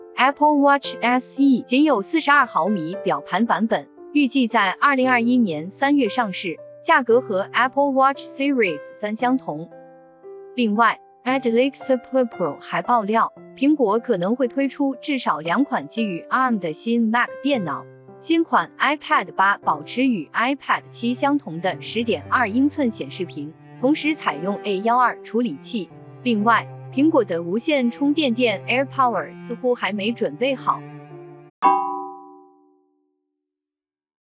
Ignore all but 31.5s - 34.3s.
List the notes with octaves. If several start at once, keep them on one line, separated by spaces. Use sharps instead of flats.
D4 F#4 G5 B5 C#6 D#6